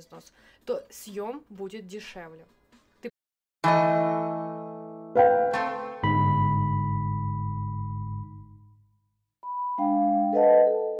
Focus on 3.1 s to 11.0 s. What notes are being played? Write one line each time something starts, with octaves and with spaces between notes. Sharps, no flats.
E3 A3 D#5
B4 F5 G5
A3 C4
G1 G#2 B5
B5
G#3 D4 F5 G5
A4 B4 C5 D#5 F#5 A5
A4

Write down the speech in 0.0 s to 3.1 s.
взнос, то съем будет дешевле. Ты